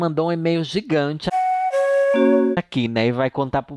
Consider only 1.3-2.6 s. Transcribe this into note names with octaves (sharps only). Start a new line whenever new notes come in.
F#5
C#5
A#3 C#4 F#4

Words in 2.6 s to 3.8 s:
aqui, né? E vai contar pro